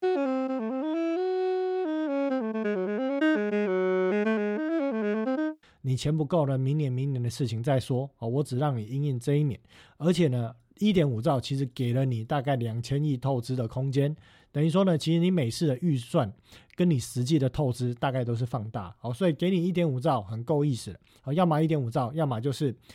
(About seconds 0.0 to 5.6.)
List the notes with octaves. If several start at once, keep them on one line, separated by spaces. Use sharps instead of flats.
F#4
C#4
C4
C4
A3
C4
D#4
E4
F#4
D#4
C#4
C4
A3
A3
G#3
F#3
G#3
C4
C#4
D#4
G#3
G#3
F#3
G#3
A3
G#3
D#4
E4
C#4
A3
G#3
A3
C4
D#4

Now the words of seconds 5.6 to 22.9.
你钱不够了，明年明年的事情再说啊。我只让你应应这一年，而且呢，一点五兆其实给了你大概两千亿透支的空间，等于说呢，其实你每次的预算跟你实际的透支大概都是放大，好，所以给你一点五兆很够意思了，好，要么一点五兆，要么就是